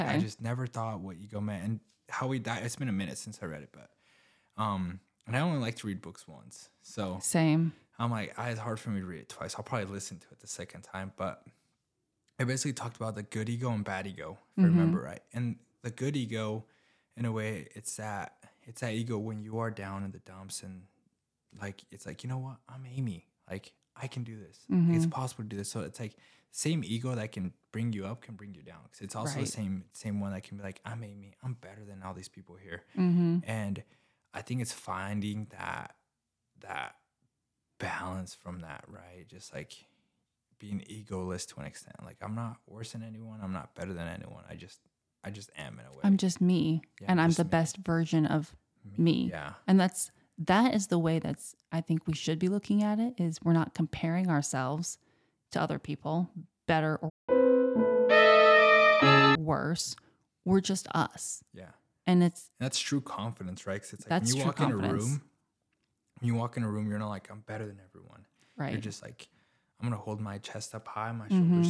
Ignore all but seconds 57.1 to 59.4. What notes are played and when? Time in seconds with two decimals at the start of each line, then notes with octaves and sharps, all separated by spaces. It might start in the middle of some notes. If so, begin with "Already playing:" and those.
57.29 C4 B4
57.75 A3 B4
58.10 A4 D#5 E5
58.57 D6
59.02 C#3 G#4 A5 E6